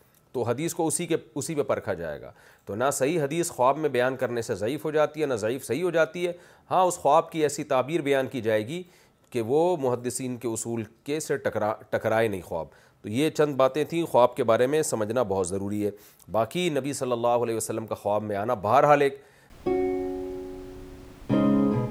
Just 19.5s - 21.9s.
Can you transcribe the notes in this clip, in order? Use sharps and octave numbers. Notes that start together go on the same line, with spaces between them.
C#4 F#4
C#3 G#3 A#3 C#4 D#4 C5
B2 G#4